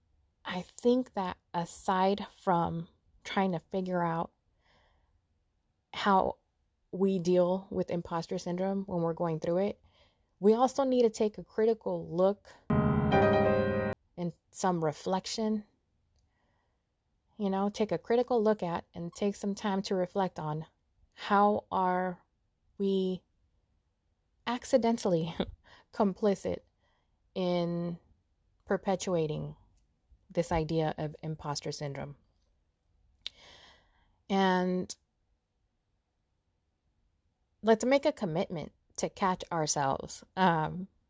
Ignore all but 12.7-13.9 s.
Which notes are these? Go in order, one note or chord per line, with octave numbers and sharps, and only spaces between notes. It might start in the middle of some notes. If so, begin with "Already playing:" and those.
Already playing: F1 D#2 C#3 G#3
G#2 G3 C#4 D#5 G5
D#5 G5
D#5 G5
C5 D#5